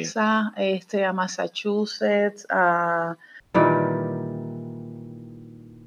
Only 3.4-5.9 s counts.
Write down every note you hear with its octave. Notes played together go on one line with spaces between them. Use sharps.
A#2 D#3 E3 G3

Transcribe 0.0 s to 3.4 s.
Texas, este, a Massachusetts, a,